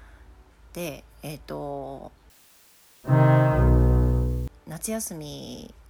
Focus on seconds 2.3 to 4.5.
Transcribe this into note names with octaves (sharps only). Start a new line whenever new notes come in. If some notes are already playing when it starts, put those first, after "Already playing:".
C3 D#3
B1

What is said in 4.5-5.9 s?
夏休み